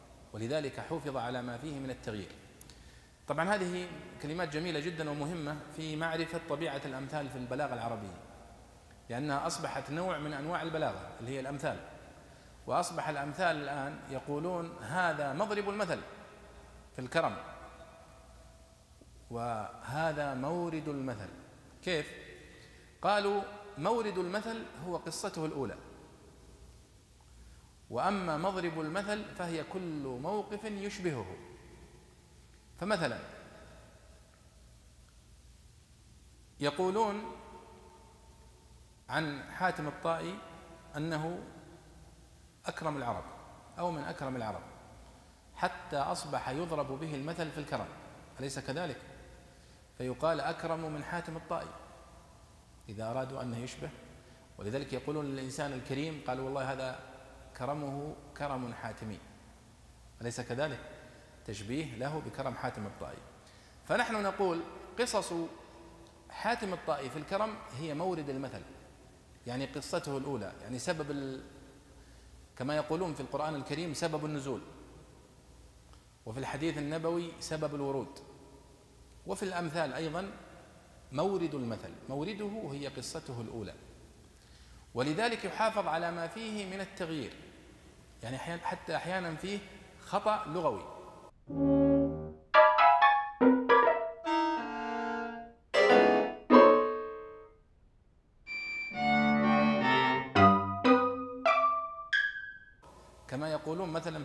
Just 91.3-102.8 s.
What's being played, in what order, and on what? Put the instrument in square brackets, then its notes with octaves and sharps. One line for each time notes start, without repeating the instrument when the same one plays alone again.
[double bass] D#2 [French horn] C#4
[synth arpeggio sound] D#5 A5 B5 D6 F6 G#6
F5 F#5 G#5 B5 E6
G#5 C#6 A6
C4 A#4 B4
A#4 B4 B5 D6 G#6
A#4 E5
[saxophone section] D#4 E4
D3 A#3
[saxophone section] G3 C4 D5 [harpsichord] G#4 A#4 E5 [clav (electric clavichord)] C5
[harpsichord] C#2 F5 A#5 [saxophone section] E3 A3 D#4 [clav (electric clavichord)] B3
[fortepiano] D#4 A4 C5 C#5 B5 C6
[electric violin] D7
[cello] D2 [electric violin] F#5
[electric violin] F#4 G5
[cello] C3 [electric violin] A4 A#4
[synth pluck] G2 F5 B5 D#6
C4 B4 D#6
E5 D6
G6 G#6